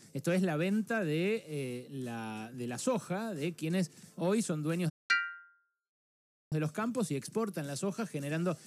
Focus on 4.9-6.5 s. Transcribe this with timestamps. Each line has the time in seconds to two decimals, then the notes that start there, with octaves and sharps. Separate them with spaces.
5.10 F6 G6 A#6 B6 D7 F7